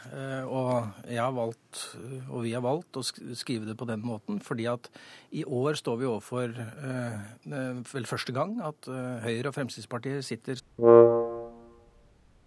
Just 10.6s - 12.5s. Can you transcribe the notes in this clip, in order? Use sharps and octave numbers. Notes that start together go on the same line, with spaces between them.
A#2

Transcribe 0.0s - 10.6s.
Eh, og jeg har valgt, og vi har valgt å skrive det på den måten fordi at i år står vi overfor eh, vel første gang at eh, Høyre og Fremskrittspartiet sitter